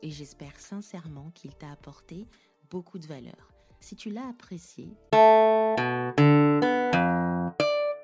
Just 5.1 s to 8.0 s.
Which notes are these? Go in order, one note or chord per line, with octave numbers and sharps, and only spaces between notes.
A3
B2
D3
B3
F2
D5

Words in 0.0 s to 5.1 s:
et j'espère sincèrement qu'il t'a apporté beaucoup de valeur. Si tu l'as apprécié,